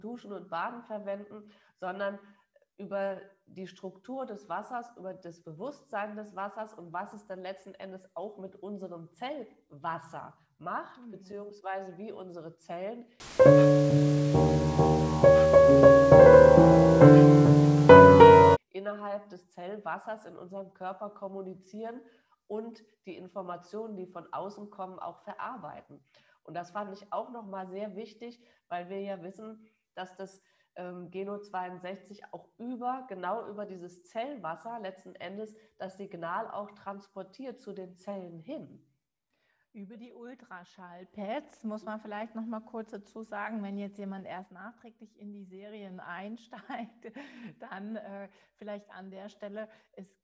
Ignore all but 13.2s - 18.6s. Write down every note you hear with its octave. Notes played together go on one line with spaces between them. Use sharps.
C5
D3 C#5
D3
D#2
D#2
D#2 C#5
C#5
C#3
C#5
D#2 C#5
C5
B4
C5
E3
D3 C5
D3
F#2 B4
A#4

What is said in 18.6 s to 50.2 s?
innerhalb des Zellwassers in unserem Körper kommunizieren und die Informationen, die von außen kommen, auch verarbeiten. Und das fand ich auch nochmal sehr wichtig, weil wir ja wissen, dass das ähm, Geno 62 auch über, genau über dieses Zellwasser letzten Endes das Signal auch transportiert zu den Zellen hin. Über die Ultraschallpads muss man vielleicht noch mal kurz dazu sagen, wenn jetzt jemand erst nachträglich in die Serien einsteigt, dann äh, vielleicht an der Stelle, es